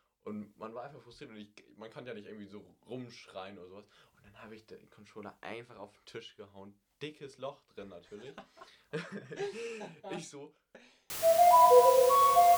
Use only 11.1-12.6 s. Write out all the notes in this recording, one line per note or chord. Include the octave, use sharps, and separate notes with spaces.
E5
F5
B5
B4
C5
C#6
F5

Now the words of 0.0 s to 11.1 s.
Und man war einfach frustriert und ich, man kann ja nicht irgendwie so rumschreien oder sowas. Und dann habe ich den Controller einfach auf den Tisch gehauen. Dickes Loch drin natürlich. ich so,